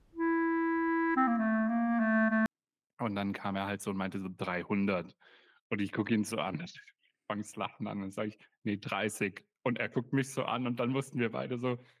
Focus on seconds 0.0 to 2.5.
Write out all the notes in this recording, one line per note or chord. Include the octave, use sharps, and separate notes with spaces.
E4
C4
A#3
A3
A#3
A3
A3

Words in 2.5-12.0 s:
Und dann kam er halt so und meinte so 300. Und ich gucke ihn so an, das Lachen an und sage ich, nee, 30. Und er guckt mich so an und dann mussten wir beide so,